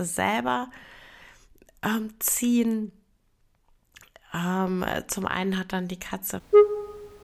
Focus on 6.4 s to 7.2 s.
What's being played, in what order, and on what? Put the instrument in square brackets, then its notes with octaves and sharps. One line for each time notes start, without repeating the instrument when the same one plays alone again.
[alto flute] G#4